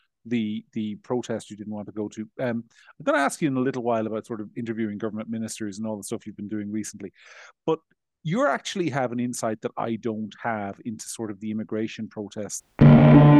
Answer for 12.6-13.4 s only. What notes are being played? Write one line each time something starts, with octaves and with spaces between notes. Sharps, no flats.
D3 A#3
D3
D4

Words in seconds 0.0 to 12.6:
the the protest you didn't want to go to. Um, I'm going to ask you in a little while about sort of interviewing government ministers and all the stuff you've been doing recently. But you actually have an insight that I don't have into sort of the immigration protests